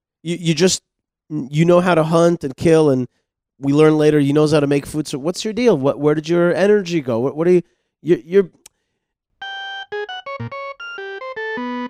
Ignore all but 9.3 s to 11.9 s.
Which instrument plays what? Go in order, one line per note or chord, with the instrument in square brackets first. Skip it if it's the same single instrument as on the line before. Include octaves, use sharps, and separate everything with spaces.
[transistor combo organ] G5
G#4
F#5
C#5
A#2
C#5
F6
G4
C5
A4
B3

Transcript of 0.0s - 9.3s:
You you just you know how to hunt and kill, and we learn later you knows how to make food. So what's your deal? What where did your energy go? What what are you you're, you're